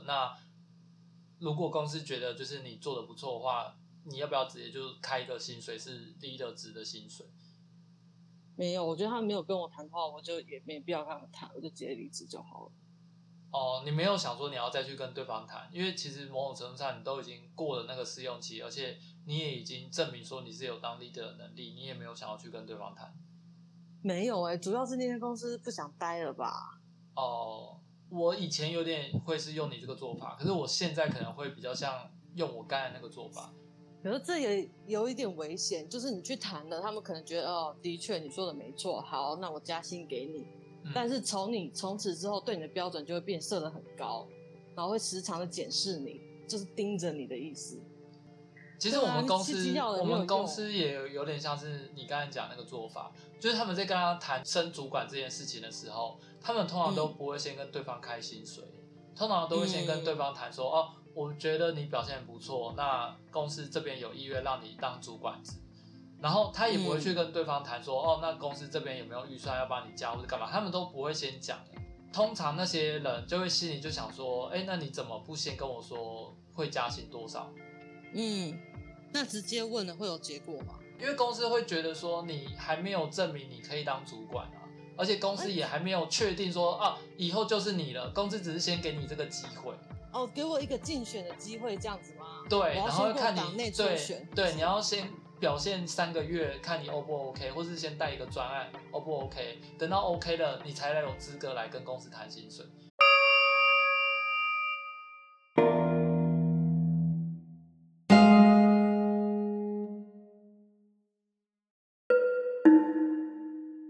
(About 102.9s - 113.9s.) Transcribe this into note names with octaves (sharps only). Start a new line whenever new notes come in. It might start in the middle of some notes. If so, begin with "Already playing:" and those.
C#5 D#6 D7
E2 D4 F4 A#4
G#3 D#5 F5
B4
D#4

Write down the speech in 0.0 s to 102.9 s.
那 如果公司觉得就是你做的不错的话，你要不要直接就开一个薪水是 leader 值的薪水？没有，我觉得他没有跟我谈的话，我就也没必要跟他们谈，我就直接离职就好了。哦，你没有想说你要再去跟对方谈，因为其实某种程度上你都已经过了那个试用期，而且你也已经证明说你是有当 leader 的能力，你也没有想要去跟对方谈。没有哎、欸，主要是那间公司不想待了吧？哦，我以前有点会是用你这个做法，可是我现在可能会比较像用我刚才那个做法。可是这也有一点危险，就是你去谈了，他们可能觉得哦，的确你说的没错，好，那我加薪给你。但是从你从此之后，对你的标准就会变设的很高，然后会时常的检视你，就是盯着你的意思。其实我们公司，我们公司也有有点像是你刚才讲那个做法，就是他们在跟他谈升主管这件事情的时候，他们通常都不会先跟对方开薪水，通常都会先跟对方谈说，哦，我觉得你表现不错，那公司这边有意愿让你当主管职。然后他也不会去跟对方谈说，嗯、哦，那公司这边有没有预算要帮你加或者干嘛？他们都不会先讲。通常那些人就会心里就想说，哎，那你怎么不先跟我说会加薪多少？嗯，那直接问了会有结果吗？因为公司会觉得说你还没有证明你可以当主管啊，而且公司也还没有确定说啊，以后就是你了。公司只是先给你这个机会。哦，给我一个竞选的机会这样子吗？对，然后看你内初选对，对，你要先。表现三个月，看你 O 不 OK，或是先带一个专案 O 不 OK，等到 OK 了，你才来有资格来跟公司谈薪水。